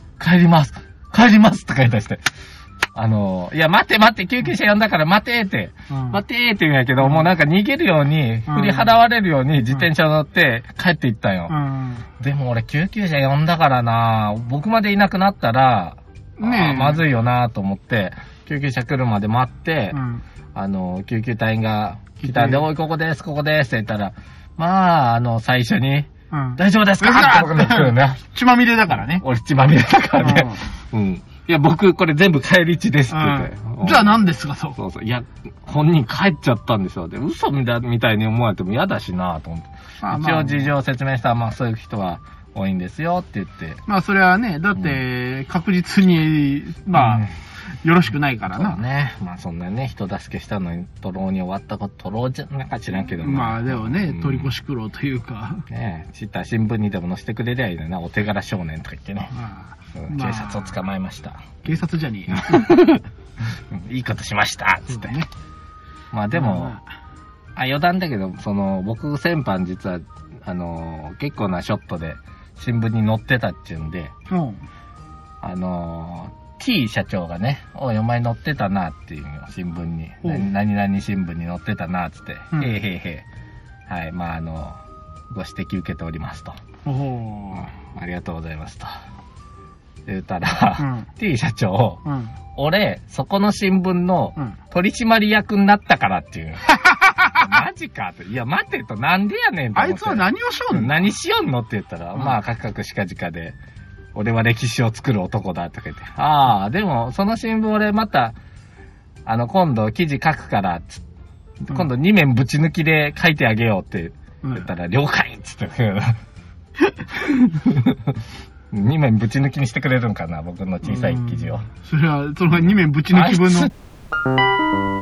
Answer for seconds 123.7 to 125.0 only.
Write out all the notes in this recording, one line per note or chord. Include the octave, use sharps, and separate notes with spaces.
D#6 F6
C3
G4 B5
D#4
G2